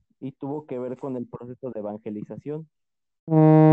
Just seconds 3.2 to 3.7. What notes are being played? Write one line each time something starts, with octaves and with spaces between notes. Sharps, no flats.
D#3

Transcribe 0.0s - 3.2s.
y tuvo que ver con el proceso de evangelización.